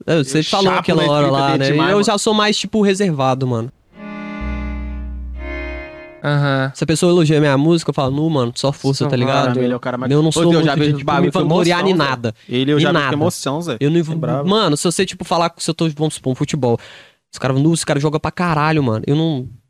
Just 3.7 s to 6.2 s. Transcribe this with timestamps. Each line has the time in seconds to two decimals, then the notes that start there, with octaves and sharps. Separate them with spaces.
3.93 F3 G#3 D4
4.41 B1
5.37 C#3 D#4 F4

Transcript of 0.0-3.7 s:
é, Você Eu falou aquela na hora lá, né? demais, eu mano. já sou mais, tipo, reservado, mano.